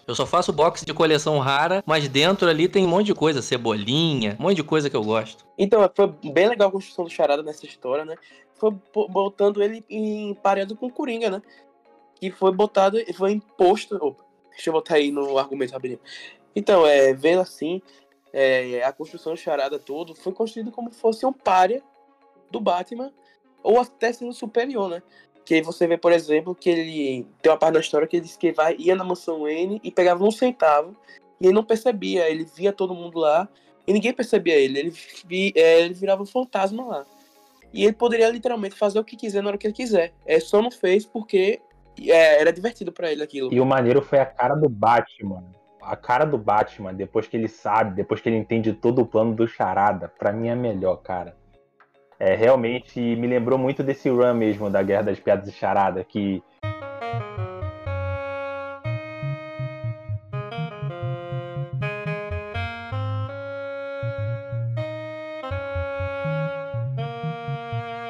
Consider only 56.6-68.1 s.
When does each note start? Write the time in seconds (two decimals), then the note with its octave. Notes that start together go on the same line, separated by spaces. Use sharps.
56.63 G#2 D#4
56.81 C#4
57.01 A#3
57.13 A#2
57.19 G#3
57.37 G#2 F#3
57.61 F#2 D#4
57.86 F#2 C#4
58.85 A#2 D#4
59.22 C#3
59.59 C3
59.84 A#2
60.09 G#2
60.33 C3 G#3
60.51 A#3
60.58 D#3
60.71 G#3
60.82 C#3
60.89 F3
61.02 A#2
61.07 C3
61.32 C3
61.56 C#3
61.73 C3
61.81 C#3 G#3
62.06 D#3 G#3
62.31 F2 G#3
62.54 F#2 A#3
62.92 G#2 C4
63.29 C#4
64.03 A#2
64.18 G#2
64.28 A#2
64.52 A#2
64.77 D#4
65.43 C4
65.51 F#2 C#4
65.75 F2
65.99 F#2
66.24 D#3
66.74 A#2
66.86 C3
66.98 C#3 A#3
67.23 D#3
67.48 C#3
67.72 A#2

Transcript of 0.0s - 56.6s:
Eu só faço box de coleção rara, mas dentro ali tem um monte de coisa, cebolinha, um monte de coisa que eu gosto. Então, foi bem legal a construção do Charada nessa história, né? Foi botando ele em parede com o Coringa, né? Que foi botado, foi imposto. Opa, deixa eu botar aí no argumento rapidinho. Então, é, vendo assim, é, a construção charada todo foi construído como fosse um párea do Batman, ou até sendo superior, né? Que você vê, por exemplo, que ele tem uma parte da história que ele disse que vai, ia na mansão N e pegava um centavo, e ele não percebia, ele via todo mundo lá, e ninguém percebia ele, ele, vi, é, ele virava um fantasma lá. E ele poderia literalmente fazer o que quiser na hora que ele quiser. É, só não fez porque é, era divertido para ele aquilo. E o maneiro foi a cara do Batman a cara do Batman, depois que ele sabe, depois que ele entende todo o plano do Charada, para mim é melhor, cara. É, realmente me lembrou muito desse run mesmo da Guerra das Piadas e Charada, que